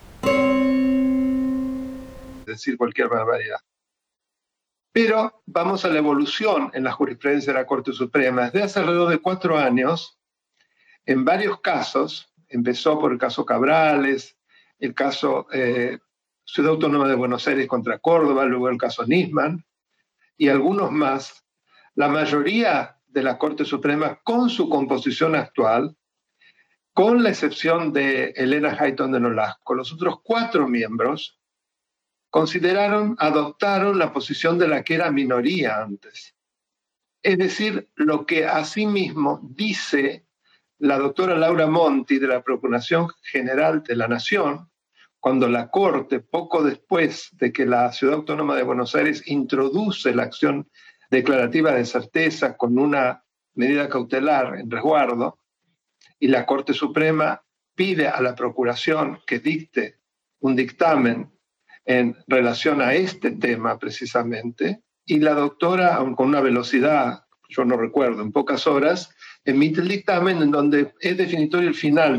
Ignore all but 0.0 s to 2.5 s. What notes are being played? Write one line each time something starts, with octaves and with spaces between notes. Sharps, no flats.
C4 C#5